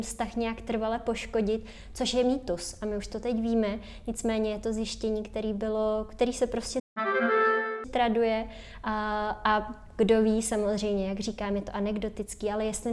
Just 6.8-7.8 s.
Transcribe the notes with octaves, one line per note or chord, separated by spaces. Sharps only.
A3
G4
C5
A#3
A4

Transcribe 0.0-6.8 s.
vztah nějak trvale poškodit, což je mýtus a my už to teď víme, nicméně je to zjištění, který, bylo, který se prostě